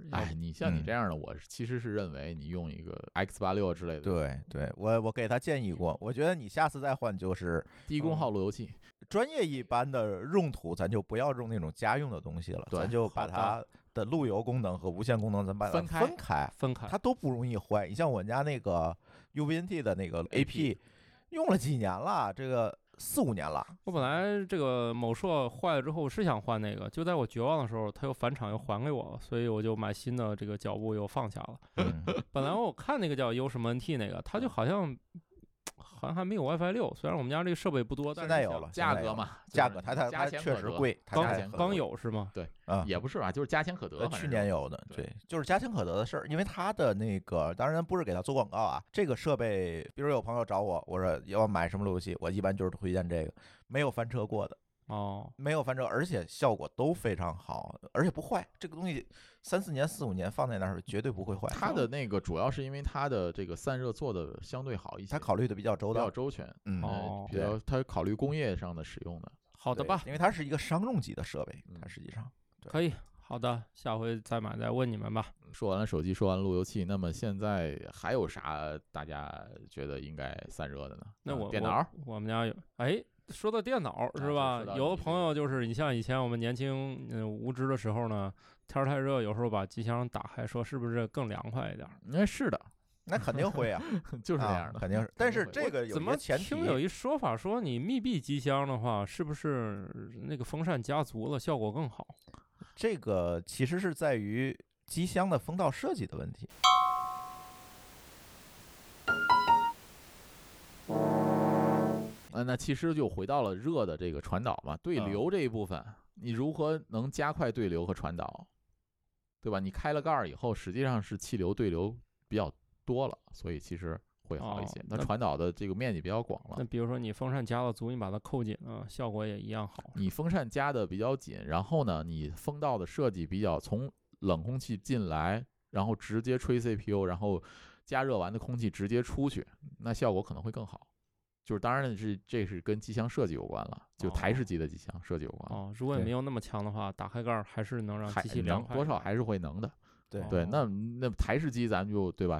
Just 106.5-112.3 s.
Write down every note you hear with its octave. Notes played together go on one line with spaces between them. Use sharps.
F#5 C6 C#6 D#6 E6
F6
B5
A#5
A2 D#3 F#3 A3